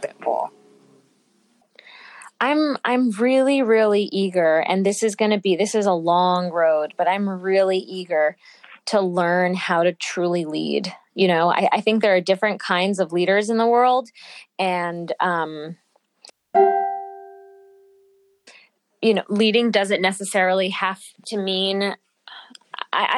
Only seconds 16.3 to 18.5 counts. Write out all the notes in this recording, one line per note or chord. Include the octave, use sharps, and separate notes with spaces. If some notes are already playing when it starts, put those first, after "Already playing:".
G4 F5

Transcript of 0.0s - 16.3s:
bit more? I'm I'm really really eager and this is going to be this is a long road but I'm really eager to learn how to truly lead you know I, I think there are different kinds of leaders in the world and um,